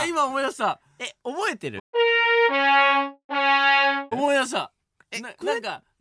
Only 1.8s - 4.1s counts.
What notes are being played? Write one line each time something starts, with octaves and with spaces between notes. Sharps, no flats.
A#4
C#4
C#4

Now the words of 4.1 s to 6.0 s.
思い出した。えなんか、